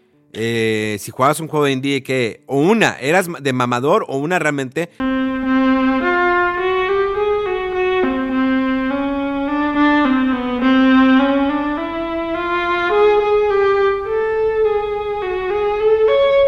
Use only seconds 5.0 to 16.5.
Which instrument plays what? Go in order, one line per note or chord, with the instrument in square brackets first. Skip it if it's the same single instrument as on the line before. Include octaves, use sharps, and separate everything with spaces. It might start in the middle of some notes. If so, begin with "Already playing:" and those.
Already playing: [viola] C4
C4
F4
F#4
G4
G#4
F#4
F#4
C4
C4
C#4
D4
D4
C4
B3
C4
C#4
D4
E4
F4
G#4
G#4
G4
A4
G#4
F#4
G#4
A4
C#5